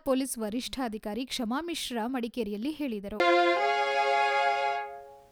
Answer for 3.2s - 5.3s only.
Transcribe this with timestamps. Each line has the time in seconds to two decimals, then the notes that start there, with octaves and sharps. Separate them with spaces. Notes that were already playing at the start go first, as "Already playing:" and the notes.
Already playing: F4 C5 F5
3.60 G#4 C#5 F5 G#5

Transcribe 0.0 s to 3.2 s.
ಪೊಲೀಸ್ ವರಿಷ್ಠಾಧಿಕಾರಿ ಕ್ಷಮಾ ಮಿಶ್ರಾ ಮಡಿಕೇರಿಯಲ್ಲಿ ಹೇಳಿದರು.